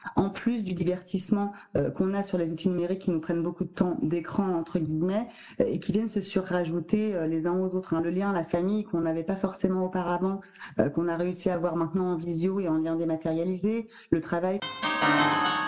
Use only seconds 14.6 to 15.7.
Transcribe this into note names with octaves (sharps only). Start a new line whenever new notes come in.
C5
D#4 G4 C5 C#5
D3 A3 C4 D#4 A#4
G#4 A4 D#5
F#3
C#5 F#5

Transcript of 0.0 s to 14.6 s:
en plus du divertissement euh, qu'on a sur les outils numériques qui nous prennent beaucoup de temps d'écran entre guillemets euh, et qui viennent se surrajouter euh, les uns aux autres. Hein. Le lien, la famille qu'on n'avait pas forcément auparavant, euh, qu'on a réussi à avoir maintenant en visio et en lien dématérialisé, le travail